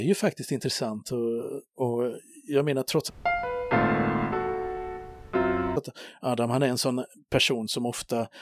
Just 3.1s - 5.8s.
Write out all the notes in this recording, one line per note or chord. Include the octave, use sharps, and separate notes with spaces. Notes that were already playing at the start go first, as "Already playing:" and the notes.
F5
B4
G#1 A#2 D#3 A3 F4 F5
F#4 A4
F#2 F#3 C4 F4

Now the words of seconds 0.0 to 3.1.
är ju faktiskt intressant och, och jag menar trots